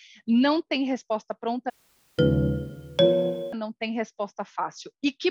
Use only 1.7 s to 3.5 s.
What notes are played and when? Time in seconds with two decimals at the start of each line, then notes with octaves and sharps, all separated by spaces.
2.18 D#2 C#3 F3 G#3 C#4 B4
2.99 F3 B3 F4 A#4 C#5